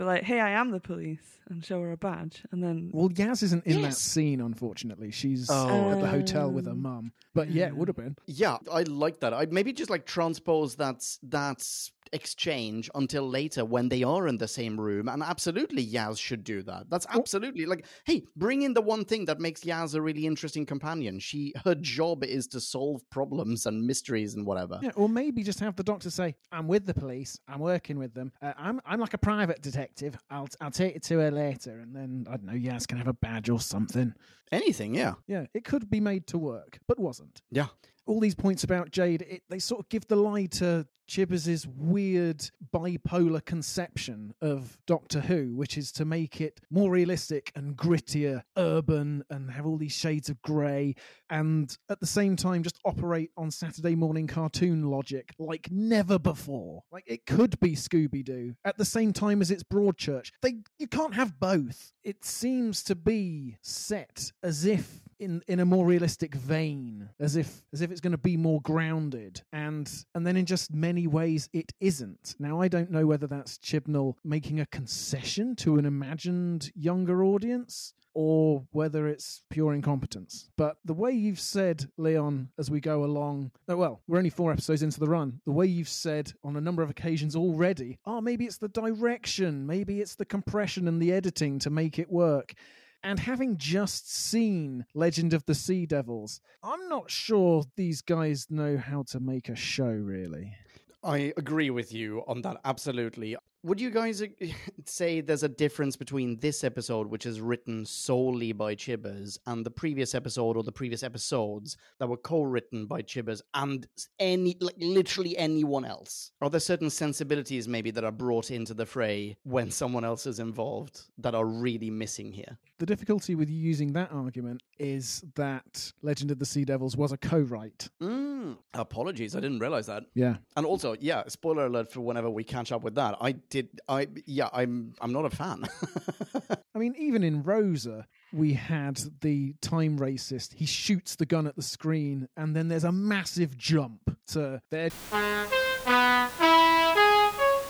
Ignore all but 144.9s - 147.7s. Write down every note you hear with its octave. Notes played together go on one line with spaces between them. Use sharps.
G#3
C5
B3
E4
G#4
C#5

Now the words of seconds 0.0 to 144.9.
be like, "Hey, I am the police," and show her a badge, and then Well, Yaz isn't in that scene, unfortunately. She's Oh. at the oh. hotel with her mum. But yeah, it would have been. yeah, I like that. I maybe just like transpose that that exchange until later when they are in the same room. And absolutely, Yaz should do that. That's absolutely like, hey, bring in the one thing that makes Yaz a really interesting companion. She her job is to solve problems and mysteries and whatever. Yeah, or maybe just have the doctor say, "I'm with the police. I'm working with them. Uh, I'm I'm like a private detective. I'll I'll take it to her later, and then I don't know. Yaz can have a badge or something. Anything, yeah, Yeah, it could be made to work, but wasn't. yeah. all these points about Jade, it, they sort of give the lie to Chibbers' weird bipolar conception of Doctor Who, which is to make it more realistic and grittier, urban, and have all these shades of grey, and at the same time just operate on Saturday morning cartoon logic like never before. Like it could be Scooby Doo at the same time as it's Broadchurch. They you can't have both. It seems to be set as if in in a more realistic vein, as if as if it's going to be more grounded, and and then in just many ways it isn't. Now I don't know whether that's Chibnall making a concession to an imagined younger audience. Or whether it's pure incompetence. But the way you've said, Leon, as we go along, oh, well, we're only four episodes into the run. The way you've said on a number of occasions already, oh, maybe it's the direction, maybe it's the compression and the editing to make it work. And having just seen Legend of the Sea Devils, I'm not sure these guys know how to make a show, really. I agree with you on that, absolutely. Would you guys say there's a difference between this episode, which is written solely by Chibbers, and the previous episode or the previous episodes that were co-written by Chibbers and any, like literally anyone else? Are there certain sensibilities maybe that are brought into the fray when someone else is involved that are really missing here? The difficulty with using that argument is that Legend of the Sea Devils was a co write. Mm, apologies, I didn't realize that. Yeah. And also, yeah, spoiler alert for whenever we catch up with that. I did. I yeah. I'm I'm not a fan. I mean, even in Rosa, we had the time racist. He shoots the gun at the screen, and then there's a massive jump to they're